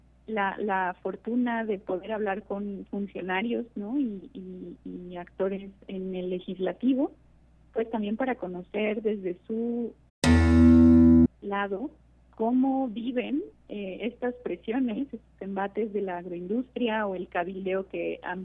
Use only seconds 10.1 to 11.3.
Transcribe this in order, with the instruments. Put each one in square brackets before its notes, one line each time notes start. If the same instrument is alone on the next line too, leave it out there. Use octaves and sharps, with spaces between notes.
[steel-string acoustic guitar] E2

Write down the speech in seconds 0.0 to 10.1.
la, la fortuna de poder hablar con funcionarios ¿no? y, y, y actores en el legislativo, pues también para conocer desde su